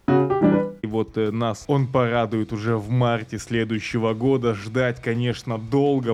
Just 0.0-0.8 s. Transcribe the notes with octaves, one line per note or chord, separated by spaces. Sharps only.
C#3 F#4
G4
E3 G3 D4
B4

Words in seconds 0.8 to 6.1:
вот э, нас он порадует уже в марте следующего года. Ждать, конечно, долго,